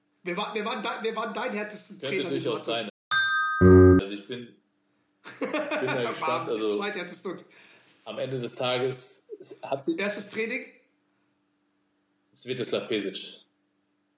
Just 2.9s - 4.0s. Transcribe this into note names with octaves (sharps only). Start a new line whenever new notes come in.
D#6 G6
F#2